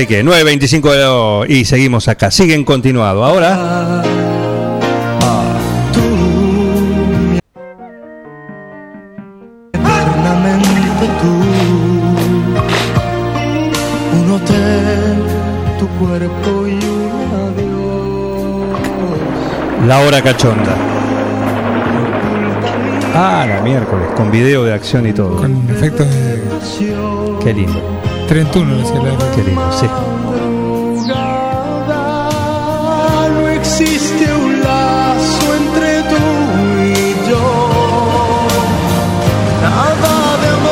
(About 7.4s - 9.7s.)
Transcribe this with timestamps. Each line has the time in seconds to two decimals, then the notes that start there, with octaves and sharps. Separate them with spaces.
7.56 F#3 C5
7.78 A#3 F#5
7.88 D#5
7.97 D5
8.02 D#4 D#5
8.25 D3
8.49 G3
8.72 D4
8.94 G3
9.18 G3
9.41 A#3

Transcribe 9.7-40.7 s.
eternamente tú. Un hotel, tu cuerpo y un adiós. la hora cachonda. Ah, la miércoles, con video de acción y todo. Con efectos de Qué lindo, 31, decía la qué lindo, sí.